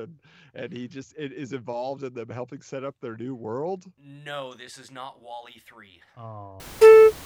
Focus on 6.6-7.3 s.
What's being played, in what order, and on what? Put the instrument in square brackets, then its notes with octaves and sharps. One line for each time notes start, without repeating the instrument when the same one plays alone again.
[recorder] A4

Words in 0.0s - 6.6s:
and and he just it is involved in them helping set up their new world. No, this is not WALL-E 3. oh.